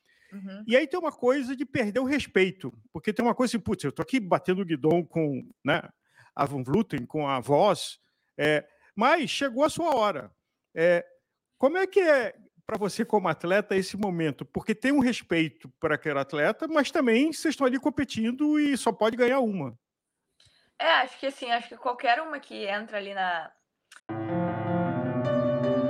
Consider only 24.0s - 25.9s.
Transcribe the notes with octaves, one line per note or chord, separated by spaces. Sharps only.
A2
F3
A2
F3
B2
B2
B2 D5
B2
C3 D5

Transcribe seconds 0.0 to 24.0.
Uhum. E aí tem uma coisa de perder o respeito, porque tem uma coisa assim, putz, eu tô aqui batendo o guidão com né, a Van Vluten, com a voz, é, mas chegou a sua hora. É, como é que é para você como atleta esse momento? Porque tem um respeito por aquele atleta, mas também vocês estão ali competindo e só pode ganhar uma. É, acho que assim, acho que qualquer uma que entra ali na.